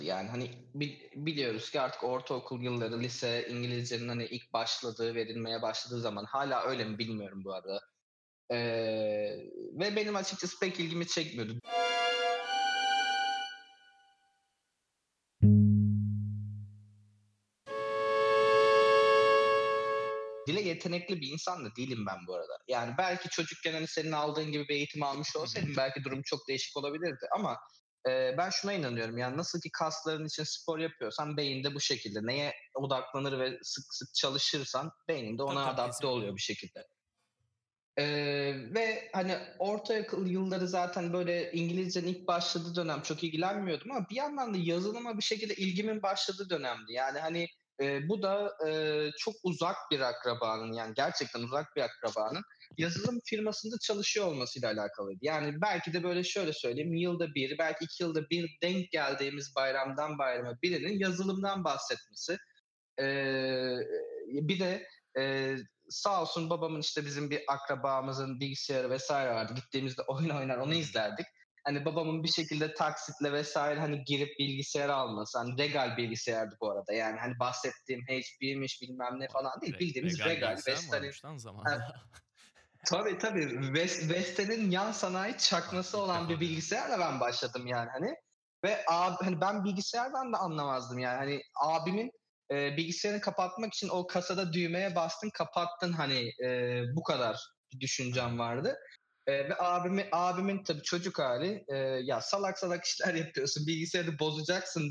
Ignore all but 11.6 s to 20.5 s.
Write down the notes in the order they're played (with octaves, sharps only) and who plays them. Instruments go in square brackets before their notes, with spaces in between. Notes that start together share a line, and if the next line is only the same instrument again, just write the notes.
[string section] B4 F5 D6 F6 G#6
G5 F#6
[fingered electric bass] G#2 G#3
[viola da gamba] A4 C#5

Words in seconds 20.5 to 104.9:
Dile yetenekli bir insan da değilim ben bu arada. Yani belki çocukken hani senin aldığın gibi bir eğitim almış olsaydım belki durum çok değişik olabilirdi ama e, ben şuna inanıyorum yani nasıl ki kasların için spor yapıyorsan beyinde bu şekilde neye odaklanır ve sık sık çalışırsan beyninde ona tabii, adapte kesinlikle. oluyor bir şekilde. Ee, ve hani orta yılları zaten böyle İngilizcenin ilk başladığı dönem çok ilgilenmiyordum ama bir yandan da yazılıma bir şekilde ilgimin başladığı dönemdi. Yani hani e, bu da e, çok uzak bir akrabanın yani gerçekten uzak bir akrabanın yazılım firmasında çalışıyor olmasıyla alakalıydı. Yani belki de böyle şöyle söyleyeyim yılda bir belki iki yılda bir denk geldiğimiz bayramdan bayrama birinin yazılımdan bahsetmesi. E, bir de e, sağ olsun babamın işte bizim bir akrabamızın bilgisayarı vesaire vardı. Gittiğimizde oyun oynar onu izlerdik hani babamın bir şekilde taksitle vesaire hani girip bilgisayar alması. Hani regal bilgisayardı bu arada. Yani hani bahsettiğim HP'miş bilmem ne falan değil. Bildiğimiz regal. regal Vestel'in. tabii tabii. Vestel'in yan sanayi çakması olan bir bilgisayarla ben başladım yani hani. Ve abi, hani ben bilgisayardan da anlamazdım yani. Hani abimin e, bilgisayarını kapatmak için o kasada düğmeye bastın kapattın hani e, bu kadar bir düşüncem vardı. E, ve abimi, abimin tabii çocuk hali e, ya salak salak işler yapıyorsun bilgisayarı bozacaksın